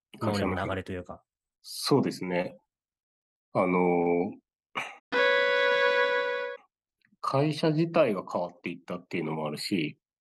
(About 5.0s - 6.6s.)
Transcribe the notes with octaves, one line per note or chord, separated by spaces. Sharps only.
B4 C#5